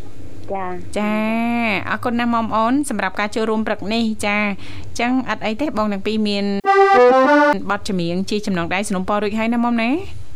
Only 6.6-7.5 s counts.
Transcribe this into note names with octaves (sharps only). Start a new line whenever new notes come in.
G4
B3
C4
D4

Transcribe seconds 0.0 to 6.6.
ចាចាអរគុណណាស់ម៉មអូនសម្រាប់ការចូលរួមព្រឹកនេះចាអញ្ចឹងអត់អីទេបងទាំងពីរមាន